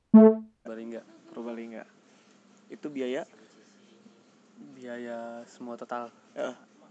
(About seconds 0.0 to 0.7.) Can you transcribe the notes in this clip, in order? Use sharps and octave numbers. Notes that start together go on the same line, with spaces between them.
A3